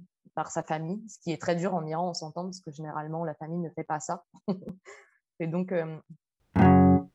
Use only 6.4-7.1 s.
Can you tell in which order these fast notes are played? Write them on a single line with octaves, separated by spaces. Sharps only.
F#2 A2 F#3 C#3